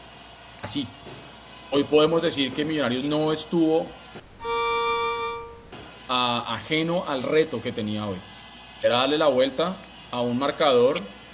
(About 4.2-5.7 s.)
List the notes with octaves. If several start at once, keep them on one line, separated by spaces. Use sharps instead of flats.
A#4 D6